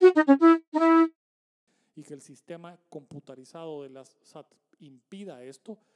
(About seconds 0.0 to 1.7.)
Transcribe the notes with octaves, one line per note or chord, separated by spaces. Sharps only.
F#4
D#4
C#4
E4
D#4
E4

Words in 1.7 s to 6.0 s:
Y que el sistema computarizado de las SAT impida esto